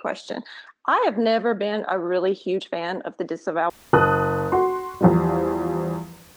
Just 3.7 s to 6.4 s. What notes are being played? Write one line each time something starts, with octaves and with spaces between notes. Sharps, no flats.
F#1 A5 D#6 F#6
F#4 C6
E2 F3 G3